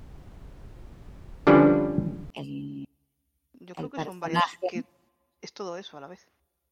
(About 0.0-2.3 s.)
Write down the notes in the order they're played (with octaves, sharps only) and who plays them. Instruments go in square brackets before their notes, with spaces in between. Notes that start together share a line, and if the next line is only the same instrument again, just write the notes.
[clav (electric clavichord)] D3 F3 G3 C#4 D4 B4